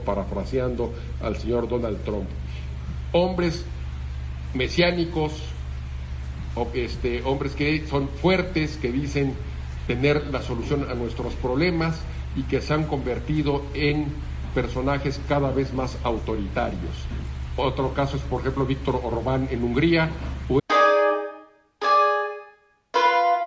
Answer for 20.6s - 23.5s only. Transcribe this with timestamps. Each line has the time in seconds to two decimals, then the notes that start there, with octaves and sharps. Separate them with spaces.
20.70 D#4 G#4 D5 G#5
21.82 G#4 D5 G#5
22.94 F4 B4 F5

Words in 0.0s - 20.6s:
parafraseando al señor Donald Trump. Hombres mesiánicos, este, hombres que son fuertes, que dicen tener la solución a nuestros problemas, y que se han convertido en personajes cada vez más autoritarios. Otro caso es, por ejemplo, Víctor Orbán en Hungría, o